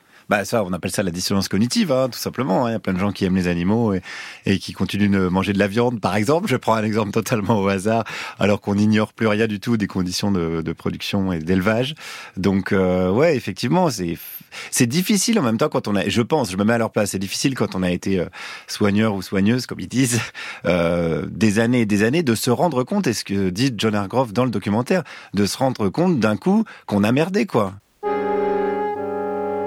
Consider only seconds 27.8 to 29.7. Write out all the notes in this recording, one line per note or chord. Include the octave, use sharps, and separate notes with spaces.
G2 G3 C#4 G#4
G2 G3 C#4 G#4